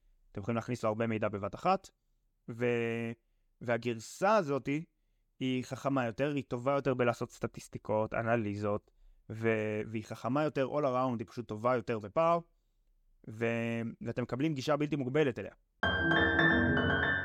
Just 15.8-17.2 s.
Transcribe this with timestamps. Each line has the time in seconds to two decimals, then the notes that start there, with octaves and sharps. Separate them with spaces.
15.83 F#2 G6
16.00 E3
16.11 G6
16.16 F#2 A6
16.34 E3 A6
16.50 G1 G6
16.67 C#3
16.77 F#6
16.83 F#2
16.90 G6
17.03 A6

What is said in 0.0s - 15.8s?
אתם יכולים להכניס לו הרבה מידע בבת אחת. ו... והגרסה הזאתי היא חכמה יותר, היא טובה יותר בלעשות סטטיסטיקות, אנליזות, ו- והיא חכמה יותר all around, היא פשוט טובה יותר ופער, ו- ואתם מקבלים גישה בלתי מוגבלת אליה.